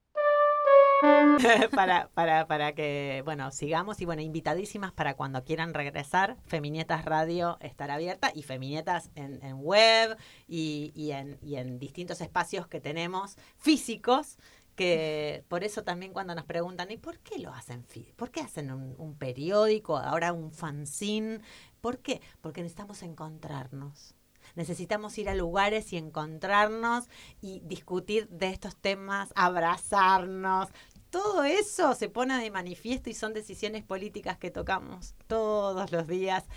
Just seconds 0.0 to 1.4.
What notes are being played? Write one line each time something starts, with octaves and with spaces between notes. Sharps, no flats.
D5
C#5
D4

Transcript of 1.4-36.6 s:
para, para, para que, bueno, sigamos y bueno, invitadísimas para cuando quieran regresar. Feminietas Radio estará abierta y Feminietas en, en web y, y en, y en distintos espacios que tenemos físicos. Que por eso también cuando nos preguntan, ¿y por qué lo hacen? ¿Por qué hacen un, un periódico, ahora un fanzine? ¿Por qué? Porque necesitamos encontrarnos. Necesitamos ir a lugares y encontrarnos y discutir de estos temas, abrazarnos. Todo eso se pone de manifiesto y son decisiones políticas que tocamos todos los días.